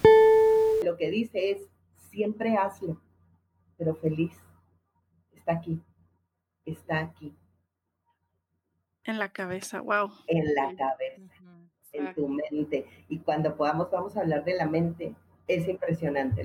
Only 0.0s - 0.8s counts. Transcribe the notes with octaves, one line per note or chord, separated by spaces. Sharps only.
A4